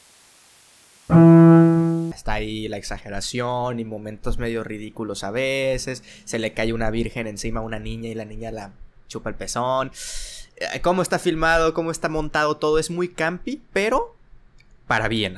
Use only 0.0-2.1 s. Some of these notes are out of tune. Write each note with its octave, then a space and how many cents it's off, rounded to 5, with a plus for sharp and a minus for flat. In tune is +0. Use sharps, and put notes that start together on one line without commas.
E3 +10